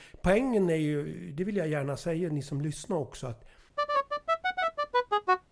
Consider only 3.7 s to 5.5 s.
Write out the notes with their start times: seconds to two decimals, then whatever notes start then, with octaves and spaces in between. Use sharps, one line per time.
3.78 D5
3.89 D5
3.95 C#5
4.11 D5
4.28 E5
4.45 F#5
4.58 F#5
4.62 E5
4.78 D5
4.94 B4
5.12 G#4
5.28 F#4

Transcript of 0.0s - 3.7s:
Poängen är ju, det vill jag gärna säga ni som lyssnar också, att